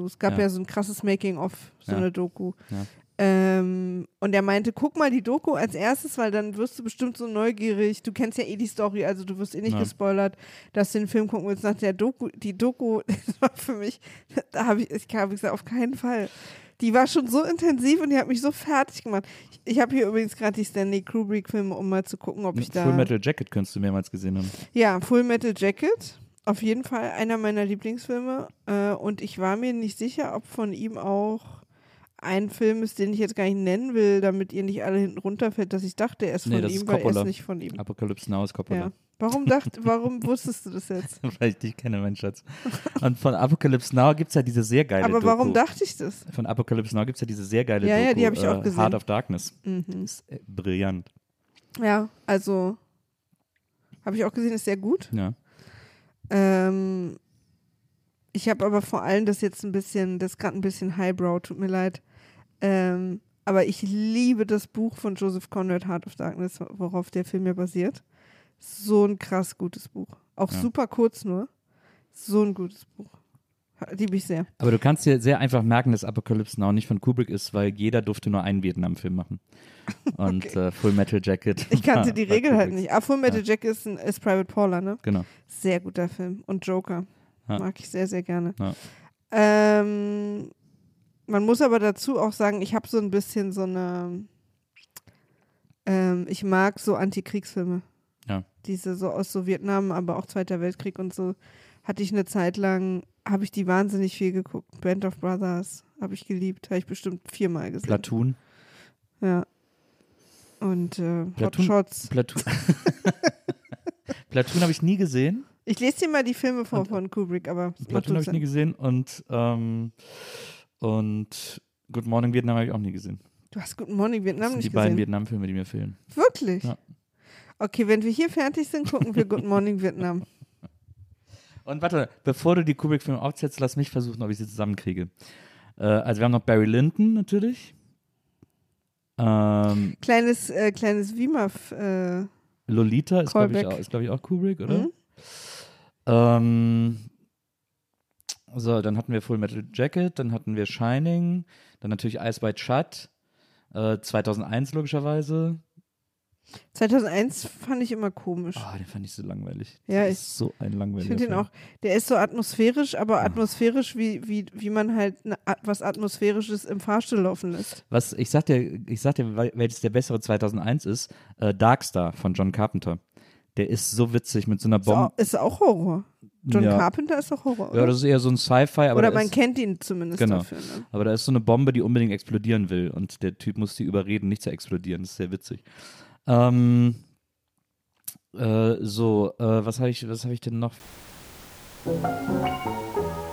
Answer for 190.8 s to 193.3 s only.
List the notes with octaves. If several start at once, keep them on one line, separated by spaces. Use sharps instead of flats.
F1 E3 B4
A1 F5 F6
C#2 F#3 C4
F#5 C6 C#7 F7
A2 A#5 C#7
E2 G#4 A#5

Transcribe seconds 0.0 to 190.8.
Es gab Ja. ja, so ein krasses Making-of, so Ja. eine Doku. Ja. Ähm, und er meinte, guck mal die Doku als erstes, weil dann wirst du bestimmt so neugierig. Du kennst ja eh die Story, also du wirst eh nicht Ja. gespoilert, dass du den Film gucken willst nach der Doku. Die Doku, das war für mich, da habe ich, ich habe gesagt, auf keinen Fall. Die war schon so intensiv und die hat mich so fertig gemacht. Ich, ich habe hier übrigens gerade die Stanley Kubrick-Filme, um mal zu gucken, ob ich da. Full Metal Jacket könntest du mehrmals gesehen haben. Ja, Full Metal Jacket. Auf jeden Fall einer meiner Lieblingsfilme. Äh, und ich war mir nicht sicher, ob von ihm auch ein Film ist, den ich jetzt gar nicht nennen will, damit ihr nicht alle hinten runterfällt, dass ich dachte, er ist Nee, von das ihm, weil er ist nicht von ihm. Apocalypse Now ist Coppola. Ja. Warum dacht, warum wusstest du das jetzt? Weil ich dich kenne, mein Schatz. Und von Apocalypse Now gibt es ja diese sehr geile Aber Doku. warum dachte ich das? Von Apocalypse Now gibt es ja diese sehr geile Ja, Doku. ja, die hab ich auch äh, gesehen. Heart of Darkness. Mhm. Ist äh, brillant. Ja, also habe ich auch gesehen, ist sehr gut. Ja. Ähm, ich habe aber vor allem das jetzt ein bisschen, das gerade ein bisschen highbrow, tut mir leid. Ähm, aber ich liebe das Buch von Joseph Conrad, Heart of Darkness, worauf der Film ja basiert. So ein krass gutes Buch. Auch Ja. super kurz nur. So ein gutes Buch. Liebe ich sehr. Aber du kannst dir sehr einfach merken, dass Apocalypse Now nicht von Kubrick ist, weil jeder durfte nur einen Vietnam-Film machen. Und Okay. äh, Full Metal Jacket. Ich kannte die Regel halt nicht. Ah, Full Metal Jacket ist, ein, ist Private Paula, ne? Genau. Sehr guter Film. Und Joker. Ja. Mag ich sehr, sehr gerne. Ja. Ähm, man muss aber dazu auch sagen, ich habe so ein bisschen so eine. Ähm, ich mag so Antikriegsfilme. Ja. Diese so aus so Vietnam, aber auch Zweiter Weltkrieg und so. Hatte ich eine Zeit lang, habe ich die wahnsinnig viel geguckt. Band of Brothers habe ich geliebt. Habe ich bestimmt viermal gesehen. Platoon. Ja. Und äh, Hot Platoon- Shots. Platoon. Platoon habe ich nie gesehen. Ich lese dir mal die Filme vor Und- von Kubrick, aber Platoon habe ich nie gesehen und, ähm, und Good Morning Vietnam habe ich auch nie gesehen. Du hast Good Morning Das Vietnam sind die nicht beiden gesehen. Vietnam-Filme, die mir fehlen. Wirklich? Ja. Okay, wenn wir hier fertig sind, gucken wir Good Morning Vietnam. Und warte, bevor du die Kubrick-Filme aufzählst, lass mich versuchen, ob ich sie zusammenkriege. Äh, also wir haben noch Barry Lyndon natürlich. Ähm, Kleines, äh, kleines WIMAF, äh, Lolita ist, glaube ich, auch- ist, glaub ich, auch Kubrick, oder? Mhm. Ähm, so, dann hatten wir Full Metal Jacket, dann hatten wir Shining, dann natürlich Ice White Shut, äh, 2001 logischerweise. 2001 fand ich immer komisch. Ah, den fand ich so langweilig. Ja, das ich- ist so ein Ich langweiliger finde den auch, der ist so atmosphärisch, aber atmosphärisch, wie, wie, wie man halt ne, was Atmosphärisches im Fahrstuhl laufen lässt. Was, ich sag dir, ich sag dir, wel- welches der bessere 2001 ist, äh, Darkstar von John Carpenter. Der ist so witzig mit so einer Ist auch, Bombe. ist auch Horror. John ja. Carpenter ist doch Horror, oder? Ja, das ist eher so ein Sci-Fi, aber, oder man ist, kennt ihn zumindest Genau. dafür. Ne? aber da ist so eine Bombe, die unbedingt explodieren will und der Typ muss sie überreden, nicht zu explodieren. Das ist sehr witzig. Ähm, äh, so, äh, was habe ich, was habe ich denn noch?